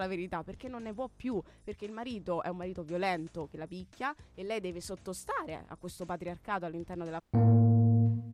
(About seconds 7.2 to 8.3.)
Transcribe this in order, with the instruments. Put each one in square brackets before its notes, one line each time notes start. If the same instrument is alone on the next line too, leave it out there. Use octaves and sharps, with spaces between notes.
[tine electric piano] A2 A#3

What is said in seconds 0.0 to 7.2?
la verità perché non ne può più, perché il marito è un marito violento che la picchia e lei deve sottostare a questo patriarcato all'interno della